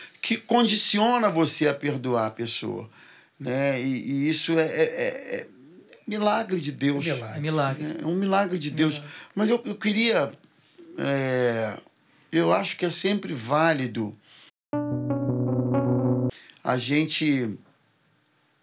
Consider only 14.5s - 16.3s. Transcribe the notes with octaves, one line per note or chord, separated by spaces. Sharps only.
B2 D4
B2
B2 C#4
B2
B2 C4
B2
C#4
B2
C4
B2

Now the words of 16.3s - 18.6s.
a gente